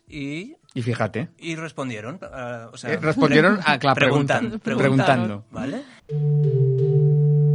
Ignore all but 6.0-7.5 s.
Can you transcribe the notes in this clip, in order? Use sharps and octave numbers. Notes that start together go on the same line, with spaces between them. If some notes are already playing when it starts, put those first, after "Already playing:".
D3
C3
D3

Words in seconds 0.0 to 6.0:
y, Y fíjate, y respondieron. ah, o sea, Eh, respondieron a la pregunta, preguntan- preguntando. ¿Vale?